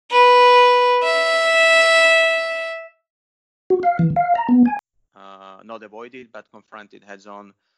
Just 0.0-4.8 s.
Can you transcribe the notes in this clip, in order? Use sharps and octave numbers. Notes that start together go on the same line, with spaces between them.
B4
E5
F#4
F5
E3
F5
A#5
B3
G#5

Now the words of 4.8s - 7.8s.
not avoided, but confronted heads on